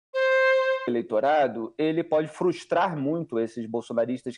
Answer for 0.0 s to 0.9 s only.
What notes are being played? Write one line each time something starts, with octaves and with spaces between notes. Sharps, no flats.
C5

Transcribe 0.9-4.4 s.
eleitorado, ele pode frustrar muito esses bolsonaristas